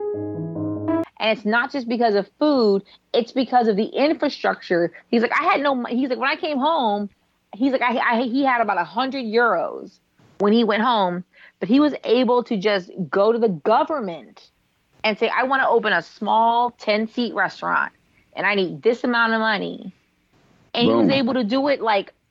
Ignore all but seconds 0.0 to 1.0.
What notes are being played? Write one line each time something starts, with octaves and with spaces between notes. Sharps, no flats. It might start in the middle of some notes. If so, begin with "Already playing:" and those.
Already playing: G#4
G#2
E3
G#2
G#2
E4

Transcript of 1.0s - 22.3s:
And it's not just because of food, it's because of the infrastructure. He's like, I had no, he's like, when I came home, he's like, I, I he had about a hundred euros when he went home, but he was able to just go to the government and say, I want to open a small 10 seat restaurant and I need this amount of money. And he was able to do it like